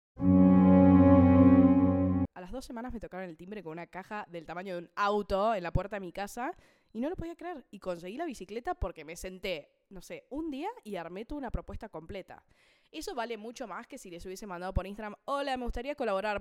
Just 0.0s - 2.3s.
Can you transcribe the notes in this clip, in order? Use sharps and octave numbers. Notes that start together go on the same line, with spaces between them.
F#2 C4 C#4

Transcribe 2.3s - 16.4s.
A las dos semanas me tocaron el timbre con una caja del tamaño de un auto en la puerta de mi casa y no lo podía creer. Y conseguí la bicicleta porque me senté, no sé, un día y armé toda una propuesta completa. Eso vale mucho más que si les hubiese mandado por Instagram, hola, me gustaría colaborar,